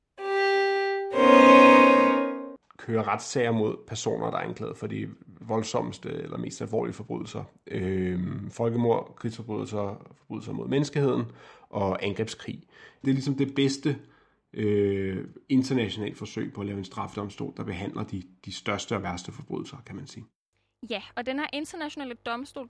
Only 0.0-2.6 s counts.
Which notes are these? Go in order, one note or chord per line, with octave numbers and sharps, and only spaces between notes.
G4
B3 C#4 D#4 A#4 C5 C#5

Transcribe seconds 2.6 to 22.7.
kører retssager mod personer, der er anklaget for de voldsomste eller mest alvorlige forbrydelser. Øh, folkemord, krigsforbrydelser, forbrydelser mod menneskeheden og angrebskrig. Det er ligesom det bedste øh, internationalt forsøg på at lave en straffedomstol, der behandler de, de største og værste forbrydelser, kan man sige. Ja, og den her internationale domstol,